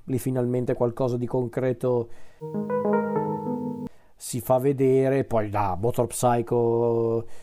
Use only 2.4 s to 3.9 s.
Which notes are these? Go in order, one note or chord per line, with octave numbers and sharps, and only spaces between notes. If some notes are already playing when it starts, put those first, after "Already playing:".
Already playing: D#3 A#4
G#3
B4
G#3
A#4
D#3 A4
B3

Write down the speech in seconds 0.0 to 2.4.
Lì finalmente qualcosa di concreto